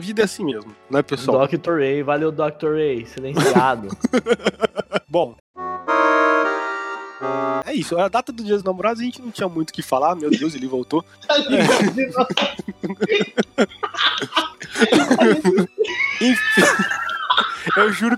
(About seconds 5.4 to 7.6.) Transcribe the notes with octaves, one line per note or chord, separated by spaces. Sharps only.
F2 F#4
D#4 E4 A#4 C#5 C6 D#6
G4 A#5 F6
C3 C#4 G4 G#4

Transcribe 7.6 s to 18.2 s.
é isso. A data do Dia dos Namorados a gente não tinha muito o que falar. Meu Deus, ele voltou. Enfim. Eu juro